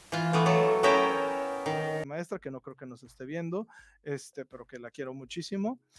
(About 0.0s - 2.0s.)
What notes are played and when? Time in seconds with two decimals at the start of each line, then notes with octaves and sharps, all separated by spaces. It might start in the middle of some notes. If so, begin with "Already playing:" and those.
0.12 E3 F4
0.33 E3 A3 B3
0.46 F#3 A3 A4
0.83 B3 C#4 E4 A#4 E5 G5
1.66 D#3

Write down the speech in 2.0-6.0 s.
maestra, que no creo que nos esté viendo, este, pero que la quiero muchísimo,